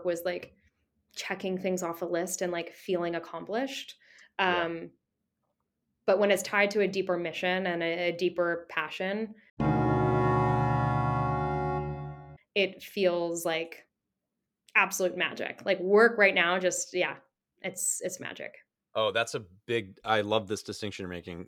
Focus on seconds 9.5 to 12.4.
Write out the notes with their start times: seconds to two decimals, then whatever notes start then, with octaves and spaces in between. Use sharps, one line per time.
9.60 D2 B2 D#3 C#4 F#4 F5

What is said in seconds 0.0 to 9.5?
was like checking things off a list and like feeling accomplished. Um, yeah. But when it's tied to a deeper mission and a, a deeper passion,